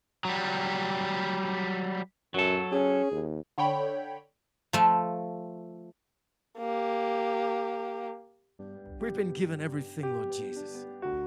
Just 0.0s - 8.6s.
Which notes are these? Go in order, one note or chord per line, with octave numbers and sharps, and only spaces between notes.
F#3 G3
F#2 F#3 A4
C#4 G#4
D#2
D3 C#5 G5 B5
F3 A3
A#3 G4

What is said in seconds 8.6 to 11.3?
we've been given everything, Lord Jesus.